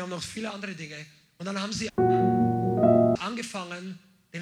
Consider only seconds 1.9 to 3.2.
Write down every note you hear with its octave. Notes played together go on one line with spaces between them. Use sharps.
A#2 F#4
F#3 A#3
A#2
F#3 A#3
D#5
A#2 E5
D#5